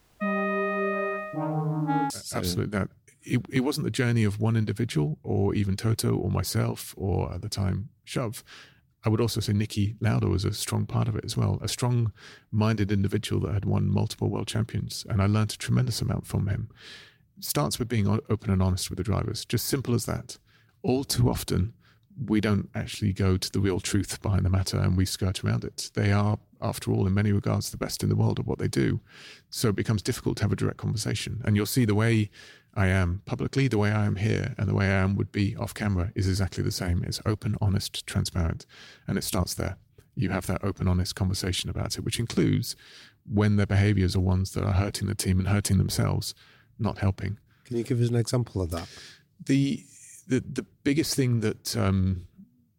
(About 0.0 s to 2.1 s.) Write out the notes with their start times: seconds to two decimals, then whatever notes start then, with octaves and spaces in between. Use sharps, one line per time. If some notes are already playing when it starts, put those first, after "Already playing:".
0.21 G3 D#5
1.33 D3 D#3
1.87 C#4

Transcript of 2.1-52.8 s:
So. Absolutely. That it, it wasn't the journey of one individual or even Toto or myself or at the time Shov. I would also say Niki Lauda was a strong part of it as well, a strong minded individual that had won multiple world champions. And I learned a tremendous amount from him. It starts with being open and honest with the drivers, just simple as that. All too often, we don't actually go to the real truth behind the matter and we skirt around it. They are, after all, in many regards, the best in the world at what they do. So it becomes difficult to have a direct conversation. And you'll see the way I am publicly, the way I am here, and the way I am would be off camera is exactly the same. It's open, honest, transparent. And it starts there. You have that open, honest conversation about it, which includes when their behaviors are ones that are hurting the team and hurting themselves, not helping. Can you give us an example of that? The the the biggest thing that um,